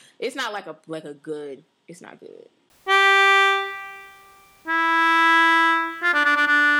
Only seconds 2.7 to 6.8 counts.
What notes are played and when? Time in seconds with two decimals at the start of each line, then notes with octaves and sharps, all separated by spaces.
2.88 G4
4.68 E4
6.03 F4
6.14 D4
6.25 D4
6.36 D4
6.47 D4